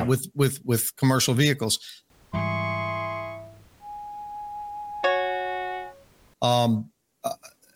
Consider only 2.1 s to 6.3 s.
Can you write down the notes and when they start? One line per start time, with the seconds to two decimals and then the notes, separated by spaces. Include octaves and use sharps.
2.34 G#2 E3 G3 E4 G#4 C6 C#6
3.81 G#5
5.04 F#4 C#5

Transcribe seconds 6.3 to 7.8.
Um, uh,